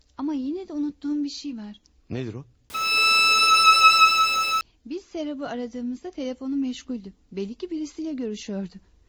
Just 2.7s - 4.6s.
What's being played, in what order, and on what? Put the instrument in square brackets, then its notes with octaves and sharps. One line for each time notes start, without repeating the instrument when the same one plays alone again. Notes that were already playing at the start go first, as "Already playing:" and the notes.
[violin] E6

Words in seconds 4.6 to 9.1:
Biz Serap'ı aradığımızda telefonu meşguldü. Belli ki birisiyle görüşüyordu.